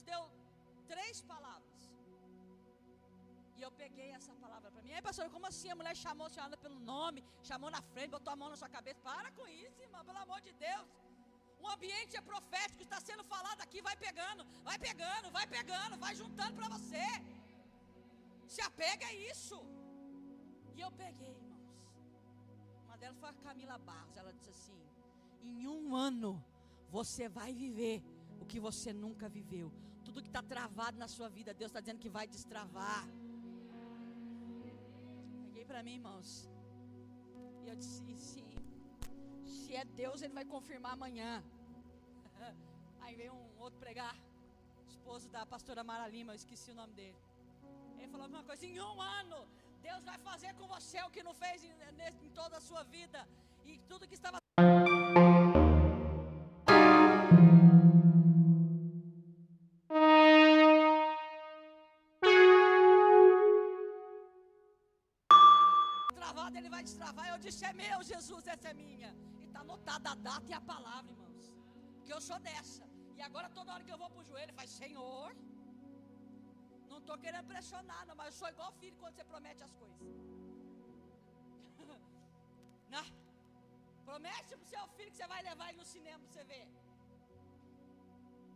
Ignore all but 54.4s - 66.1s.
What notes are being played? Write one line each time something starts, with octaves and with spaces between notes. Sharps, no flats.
F3
D6
F3
D#2
G3 D#4 F4 F#4 G#4
E3 F3
D#4
F#4 G#4
D6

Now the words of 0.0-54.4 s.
deu três palavras. E eu peguei essa palavra para mim. Aí, pastor, como assim? A mulher chamou a senhora pelo nome, chamou na frente, botou a mão na sua cabeça. Para com isso, irmão, pelo amor de Deus. Um ambiente é profético, está sendo falado aqui, vai pegando, vai pegando, vai pegando, vai juntando para você. Se apega a isso. E eu peguei, irmãos. Uma delas foi a Camila Barros. Ela disse assim: em um ano você vai viver o que você nunca viveu. Tudo que está travado na sua vida, Deus está dizendo que vai destravar. Para mim, irmãos. E eu disse: sim, se é Deus, Ele vai confirmar amanhã. Aí veio um outro pregar, esposo da pastora Mara Lima, eu esqueci o nome dele. Ele falou uma coisa: em um ano, Deus vai fazer com você o que não fez em, em toda a sua vida. E tudo que estava